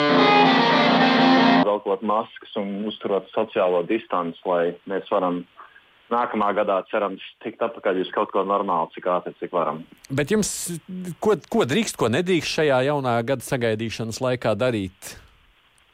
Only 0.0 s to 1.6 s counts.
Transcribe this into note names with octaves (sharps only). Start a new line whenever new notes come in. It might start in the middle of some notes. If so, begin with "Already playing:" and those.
Already playing: D3
F2
G#4
F2
A#3 G4
F2 A#4
D4
F2 A#3
A#3 C4
F2 C4
F2 A#3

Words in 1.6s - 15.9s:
velkot maskas un uzturot sociālo distanci, lai mēs varam nākamā gadā cerams tikt atpakaļ uz kaut ko normālu, cik ātri, cik varam. Bet jums, ko, ko drīkst, ko nedrīkst šajā jaunā gada sagaidīšanas laikā darīt?